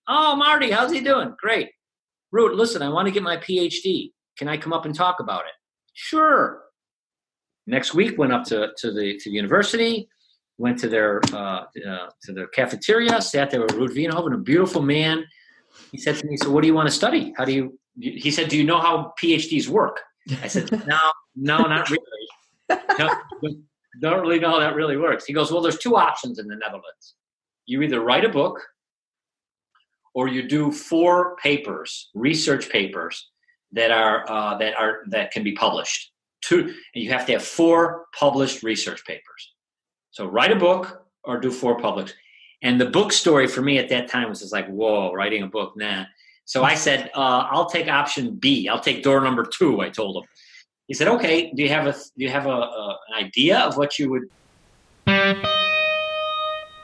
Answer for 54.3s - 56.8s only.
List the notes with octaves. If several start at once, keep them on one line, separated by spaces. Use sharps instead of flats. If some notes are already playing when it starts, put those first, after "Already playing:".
G3
D#5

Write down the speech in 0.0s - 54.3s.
Oh, Marty, how's he doing? Great. Ruut, listen, I want to get my PhD. Can I come up and talk about it? Sure. Next week, went up to, to the to the university, went to their uh, uh, to their cafeteria, sat there with Ruut Veenhoven, a beautiful man. He said to me, "So, what do you want to study? How do you he said, "Do you know how PhDs work?" I said, "No, no, not really. No, don't really know how that really works." He goes, "Well, there's two options in the Netherlands. You either write a book, or you do four papers, research papers that are uh, that are that can be published. Two, and you have to have four published research papers. So write a book or do four published." And the book story for me at that time was just like, whoa, writing a book, nah. So I said, uh, I'll take option B. I'll take door number two. I told him. He said, okay. Do you have a do you have a, a, an idea of what you would